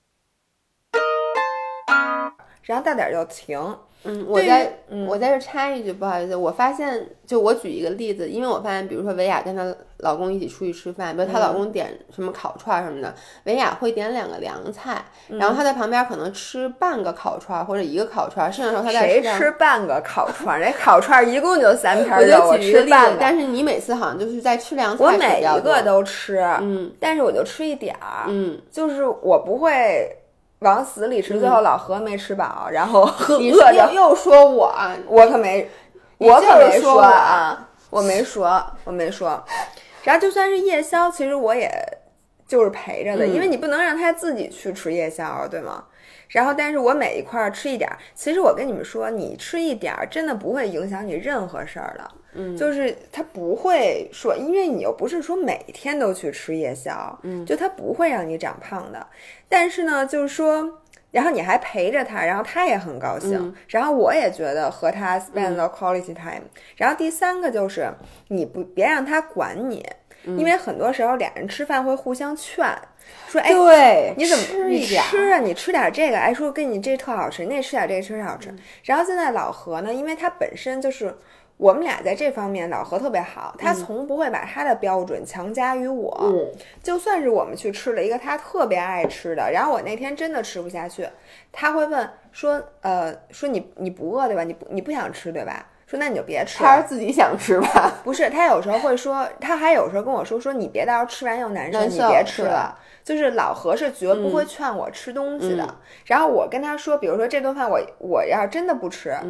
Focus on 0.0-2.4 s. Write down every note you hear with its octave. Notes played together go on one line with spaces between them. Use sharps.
A#4 B4 D#5
C5 A5
B3 C#4 D#5 F6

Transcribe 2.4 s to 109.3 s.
然后到点儿就停。嗯，我在我在这插一句，不好意思，我发现就我举一个例子，因为我发现，比如说维亚跟她老公一起出去吃饭，比如她老公点什么烤串什么的，维亚会点两个凉菜，然后她在旁边可能吃半个烤串或者一个烤串，剩下时候她在谁吃半个烤串？那烤串一共就三片肉，我举个例子，但是你每次好像就是在吃凉菜，我每一个都吃，嗯，但是我就吃一点儿，嗯，就是我不会。往死里吃，最后老何没吃饱，然后 饿着又又说我，我可没，我可没说啊，我没说，我没说。然后就算是夜宵，其实我也就是陪着的，因为你不能让他自己去吃夜宵，对吗？然后，但是我每一块吃一点儿，其实我跟你们说，你吃一点儿真的不会影响你任何事儿的。嗯，就是他不会说，因为你又不是说每天都去吃夜宵，嗯，就他不会让你长胖的。但是呢，就是说，然后你还陪着他，然后他也很高兴，然后我也觉得和他 spend the quality time。然后第三个就是，你不别让他管你，因为很多时候俩人吃饭会互相劝。说哎，对，你怎么你吃啊？你吃点这个，哎，说跟你这特好吃，那吃点这个特好吃。然后现在老何呢，因为他本身就是我们俩在这方面，老何特别好，他从不会把他的标准强加于我。就算是我们去吃了一个他特别爱吃的，然后我那天真的吃不下去，他会问说，呃，说你你不饿对吧？你不你不想吃对吧？说那你就别吃，他是自己想吃吧？不是，他有时候会说，他还有时候跟我说说你别到时候吃完又难受，你别吃了。就是老何是绝不会劝我吃东西的，然后我跟他说，比如说这顿饭我我要真的不吃，